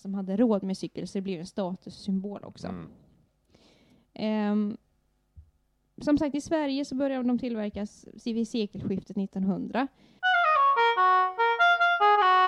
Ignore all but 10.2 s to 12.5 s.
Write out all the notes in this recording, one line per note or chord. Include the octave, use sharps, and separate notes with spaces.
F#5
F5
D#5
C#5
A#4
F#4
A#4
F5
F5
G#4
G#4
F#4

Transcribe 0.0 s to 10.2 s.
som hade råd med cykel, så det blev en statussymbol också. Mm. Ehm, som sagt, i Sverige så började de tillverkas vid sekelskiftet 1900.